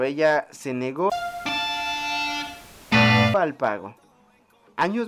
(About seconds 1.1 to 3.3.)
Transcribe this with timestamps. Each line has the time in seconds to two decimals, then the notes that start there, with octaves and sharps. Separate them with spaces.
1.12 F5
1.46 D4 A5
2.92 G2 A#2 A3 B3 D4 B4 F5 A5